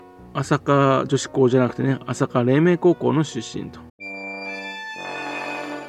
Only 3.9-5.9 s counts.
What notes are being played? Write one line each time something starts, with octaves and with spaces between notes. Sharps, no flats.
G2 D7
A5
F#1 D4 D7 D#7